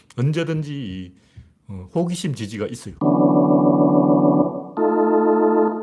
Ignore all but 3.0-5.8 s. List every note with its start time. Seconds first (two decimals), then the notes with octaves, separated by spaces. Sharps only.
3.01 D3 E3 F#3 B3 C#4 D4
4.77 A3 D#4 F4 A4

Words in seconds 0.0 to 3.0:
언제든지 이 어, 호기심 지지가 있어요.